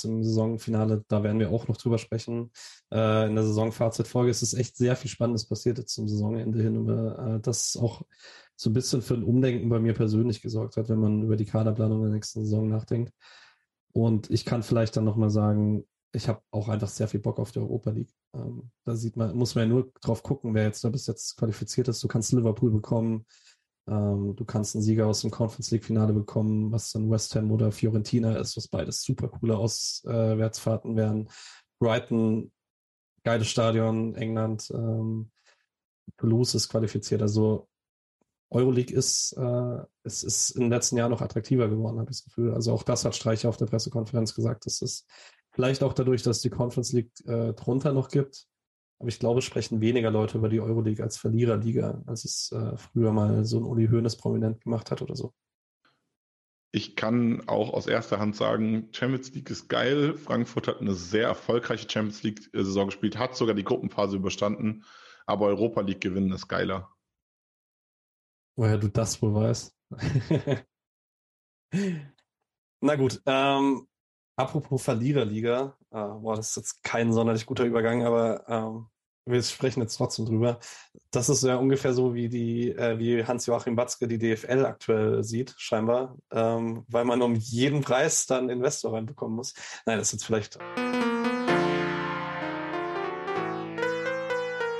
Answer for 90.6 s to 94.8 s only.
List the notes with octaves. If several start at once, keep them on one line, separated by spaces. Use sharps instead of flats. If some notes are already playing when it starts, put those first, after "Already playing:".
Already playing: A#2 F3
B3
B3
A#3
B3
F2 D3 F3 F4
D#4
F4
G4
F#4
G4
A2 E3 F#4
A#4
B4
C5
B4
A#4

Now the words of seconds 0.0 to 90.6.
im Saisonfinale, da werden wir auch noch drüber sprechen. Äh, in der Saisonfazitfolge ist es echt sehr viel Spannendes passiert jetzt zum Saisonende hin, über, äh, das auch so ein bisschen für ein Umdenken bei mir persönlich gesorgt hat, wenn man über die Kaderplanung der nächsten Saison nachdenkt. Und ich kann vielleicht dann nochmal sagen, ich habe auch einfach sehr viel Bock auf die Europa League. Ähm, da sieht man, muss man ja nur drauf gucken, wer jetzt da bis jetzt qualifiziert ist. Du kannst Liverpool bekommen, ähm, du kannst einen Sieger aus dem Conference League Finale bekommen, was dann West Ham oder Fiorentina ist, was beides super coole Auswärtsfahrten wären. Brighton, geiles Stadion, England, ähm, Toulouse ist qualifiziert. Also Euroleague ist, äh, es ist in den letzten Jahren noch attraktiver geworden, habe ich das Gefühl. Also auch das hat Streicher auf der Pressekonferenz gesagt. Das ist vielleicht auch dadurch, dass die Conference League äh, drunter noch gibt. Aber ich glaube, sprechen weniger Leute über die Euroleague als Verliererliga, als es äh, früher mal so ein Uli Hoeneß prominent gemacht hat oder so. Ich kann auch aus erster Hand sagen, Champions League ist geil. Frankfurt hat eine sehr erfolgreiche Champions League-Saison gespielt, hat sogar die Gruppenphase überstanden, aber Europa League gewinnen ist geiler. Woher du das wohl weißt. Na gut, ähm, apropos Verliererliga, äh, boah, das ist jetzt kein sonderlich guter Übergang, aber ähm, wir sprechen jetzt trotzdem drüber. Das ist ja ungefähr so, wie die, äh, wie Hans-Joachim Batzke die DFL aktuell sieht, scheinbar, ähm, weil man um jeden Preis dann Investor reinbekommen muss. Nein, das ist jetzt vielleicht